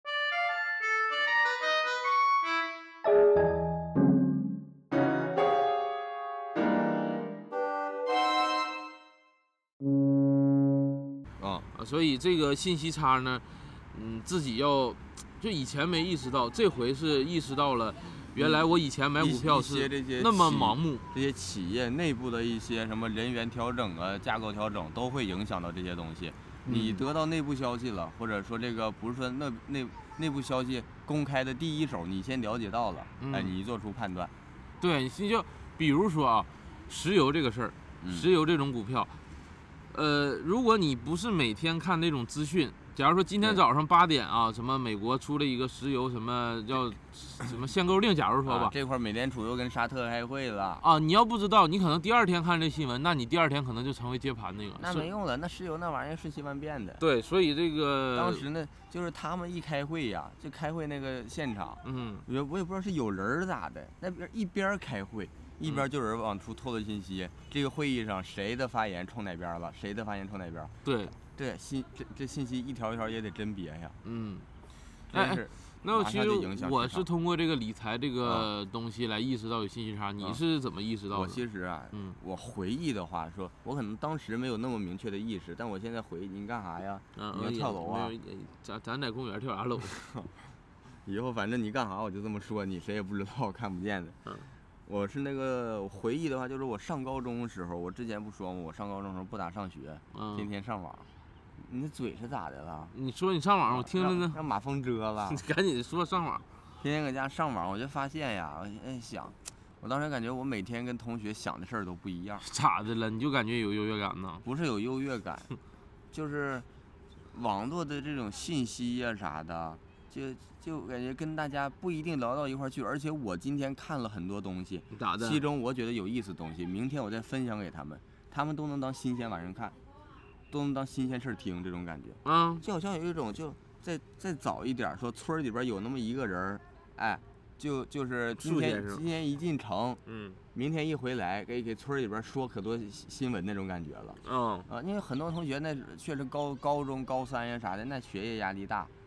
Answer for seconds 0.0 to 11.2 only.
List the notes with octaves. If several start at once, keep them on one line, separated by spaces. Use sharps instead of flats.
D5
F5
A5
A4
D5
A#5
B4
D#5
B4
C#6
E4
G#4 D5 E5 A5
D#2 E3 D#5 G#5
D3 F#3 G#3 C4 C#4
C#3 E3 C#4 D#4 F#4
G4 G#4 C#5 F5 D#6
E3 G3 G#3 A#3 D4 D#4
D4 G4 B4
D#4 C5 F#5 C6 E6
C#3